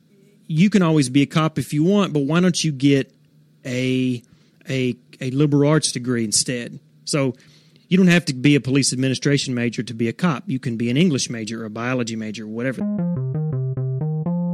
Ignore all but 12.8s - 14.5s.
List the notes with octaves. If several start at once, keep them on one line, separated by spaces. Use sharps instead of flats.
G#3
F3
C3
D#3
C3
C3
D#3
F3